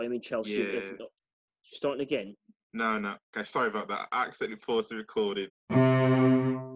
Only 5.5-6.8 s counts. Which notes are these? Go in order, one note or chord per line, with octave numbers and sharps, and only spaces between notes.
C3